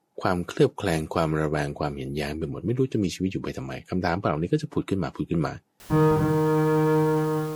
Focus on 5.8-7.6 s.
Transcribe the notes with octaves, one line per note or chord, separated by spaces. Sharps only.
D#3
D#3